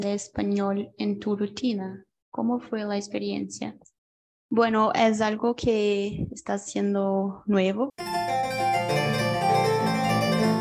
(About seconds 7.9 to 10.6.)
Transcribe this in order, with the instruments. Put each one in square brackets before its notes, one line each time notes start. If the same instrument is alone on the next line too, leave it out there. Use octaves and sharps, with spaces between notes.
[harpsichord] F4
A5
F4
C4
C4
G5
F4
F3 F5
D3 C5
D5
D2
C5
F3 D5
F3
G4
D3
C5
C4 A4
A1
C5
C4
F5
A1 D5
A1 D5
C5
A3 F4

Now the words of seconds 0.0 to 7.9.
español en tu rutina? ¿Cómo fue la experiencia? Bueno, es algo que está siendo nuevo